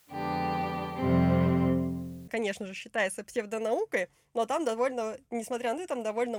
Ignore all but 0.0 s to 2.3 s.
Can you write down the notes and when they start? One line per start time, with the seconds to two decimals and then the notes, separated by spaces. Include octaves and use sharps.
0.11 F2 D3 G#3 B3 D4 G4
0.95 F2 C3 G3 C4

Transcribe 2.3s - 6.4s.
конечно же, считается псевдонаукой, но там довольно, несмотря на это, там довольно